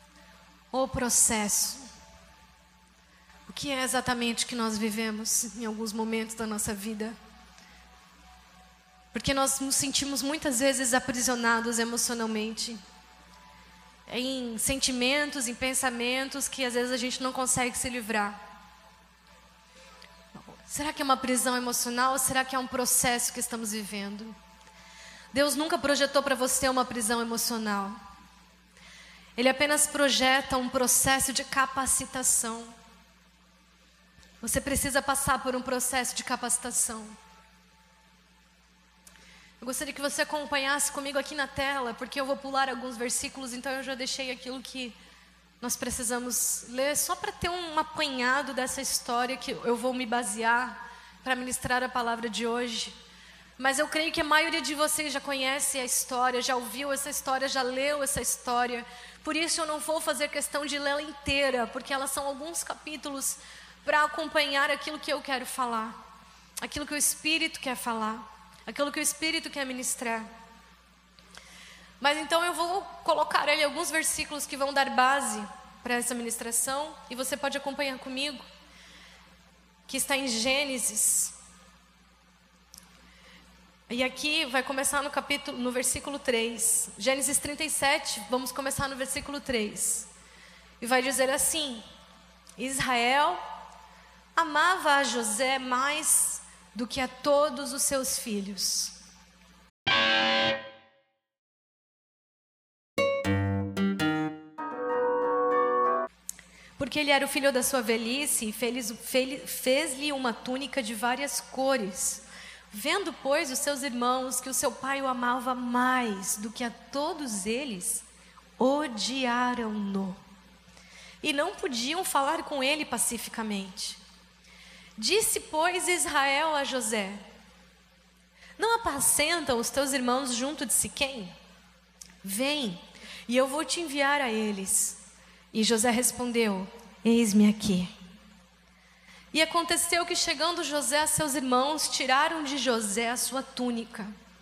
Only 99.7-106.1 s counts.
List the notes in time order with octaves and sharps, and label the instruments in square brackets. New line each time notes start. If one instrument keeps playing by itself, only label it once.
[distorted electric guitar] C#5 G5
[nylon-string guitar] C#5
G2
G3
D#3
[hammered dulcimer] D3 D#4
B2
F#2 D3 B4 A#5
B2 F#3
C#5 D5 D6
E4 G4 B4